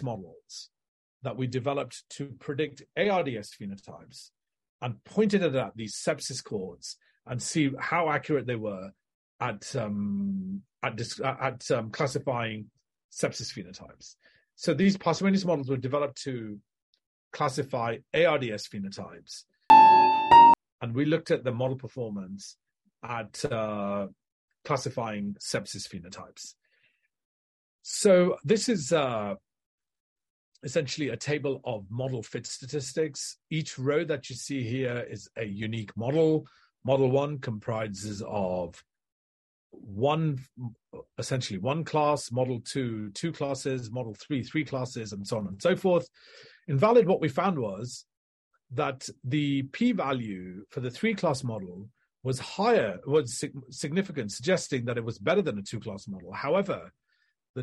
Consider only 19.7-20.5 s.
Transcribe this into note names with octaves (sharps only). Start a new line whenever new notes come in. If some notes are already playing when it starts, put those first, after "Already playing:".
Already playing: G#5 A5
A#5